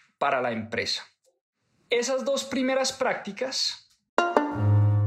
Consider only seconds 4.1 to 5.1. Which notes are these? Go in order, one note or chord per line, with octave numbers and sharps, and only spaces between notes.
F4
D4
G#2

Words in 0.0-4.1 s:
para la empresa. Esas dos primeras prácticas